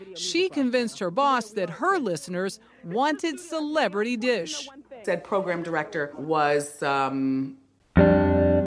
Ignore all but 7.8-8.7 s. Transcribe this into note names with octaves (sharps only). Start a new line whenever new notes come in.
F2 G3 D4